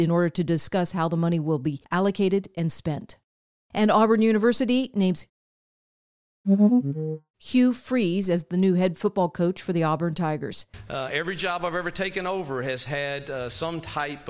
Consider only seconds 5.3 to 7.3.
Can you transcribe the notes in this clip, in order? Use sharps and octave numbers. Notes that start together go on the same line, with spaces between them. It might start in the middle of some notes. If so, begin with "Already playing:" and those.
G3
G#3
B3
C#3
D#3